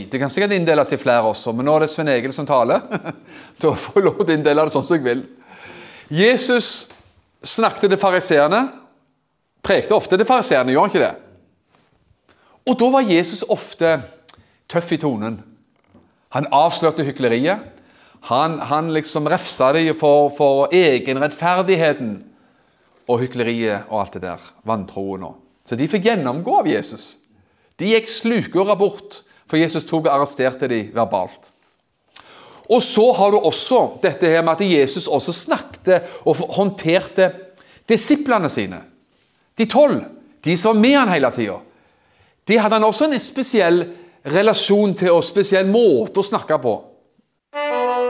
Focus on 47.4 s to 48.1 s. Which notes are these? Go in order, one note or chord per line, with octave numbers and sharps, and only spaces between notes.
D4
B3
B3